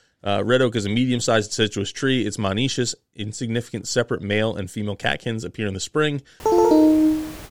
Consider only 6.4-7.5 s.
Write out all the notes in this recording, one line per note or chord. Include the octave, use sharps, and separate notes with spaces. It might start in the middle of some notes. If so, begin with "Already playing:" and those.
A4
F4
A4
A#4
D#4